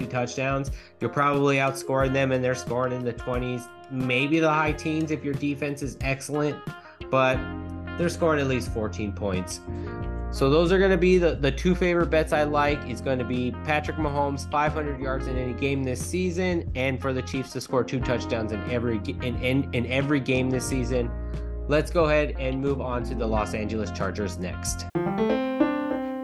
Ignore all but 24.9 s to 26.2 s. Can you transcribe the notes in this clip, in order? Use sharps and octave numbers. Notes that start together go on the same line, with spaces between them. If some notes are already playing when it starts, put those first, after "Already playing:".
F3
G3
A3
C4
D4
C4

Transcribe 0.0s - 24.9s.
two touchdowns. You're probably outscoring them and they're scoring in the 20s, maybe the high teens if your defense is excellent, but they're scoring at least 14 points. So those are going to be the, the two favorite bets I like. It's going to be Patrick Mahomes 500 yards in any game this season, and for the Chiefs to score two touchdowns in every in, in, in every game this season. Let's go ahead and move on to the Los Angeles Chargers next.